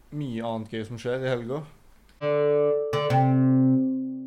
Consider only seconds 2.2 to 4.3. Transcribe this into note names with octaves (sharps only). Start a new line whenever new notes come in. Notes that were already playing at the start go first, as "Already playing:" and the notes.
Already playing: D3
D3
C3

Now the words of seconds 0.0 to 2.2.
mye annet gøy som skjer i helga.